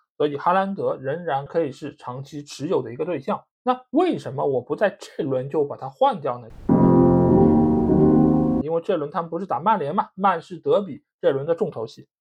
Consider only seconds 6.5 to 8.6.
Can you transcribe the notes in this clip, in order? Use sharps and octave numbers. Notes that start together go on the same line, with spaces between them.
F1 F2 C3 F3
D#2 D#3 F#3
D#2 D#3 F#3 C4 F#4